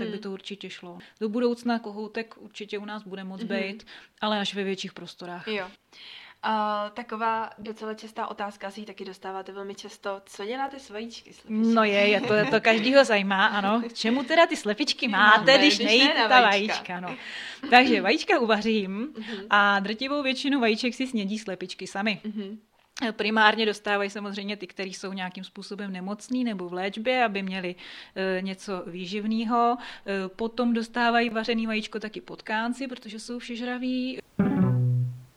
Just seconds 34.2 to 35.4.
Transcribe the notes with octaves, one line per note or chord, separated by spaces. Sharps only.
G3
B3
C#4
F#3
B2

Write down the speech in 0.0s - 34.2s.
tak by to určitě šlo. Do budoucna kohoutek určitě u nás bude moc Mhm. být, ale až ve větších prostorách. Jo. Uh, taková docela častá otázka, asi ji taky dostáváte velmi často. Co děláte s vajíčky? slepičky? No je, je to, to každýho zajímá, ano. K čemu teda ty slepičky máte, Máme, když když ne na ta vajíčka. no. Takže vajíčka uvařím Mhm. a drtivou většinu vajíček si snědí slepičky sami. Primárně dostávají samozřejmě ty, kteří jsou nějakým způsobem nemocní nebo v léčbě, aby měli e, něco výživného. E, potom dostávají vařený vajíčko taky potkánci, protože jsou všežraví.